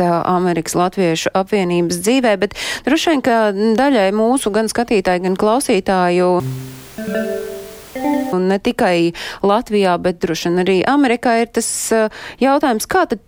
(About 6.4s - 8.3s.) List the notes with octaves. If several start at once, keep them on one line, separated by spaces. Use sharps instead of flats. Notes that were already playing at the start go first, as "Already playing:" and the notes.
Already playing: C3
A3
G3
A3
C4
D4
C4